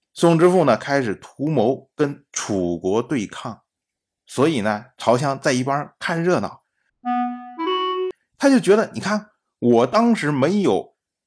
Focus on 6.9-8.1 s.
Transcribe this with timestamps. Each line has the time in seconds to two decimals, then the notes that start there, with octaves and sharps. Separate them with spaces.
7.05 B3
7.58 E4
7.66 F#4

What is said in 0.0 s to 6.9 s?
宋之父呢，开始图谋跟楚国对抗，所以呢，曹襄在一边看热闹，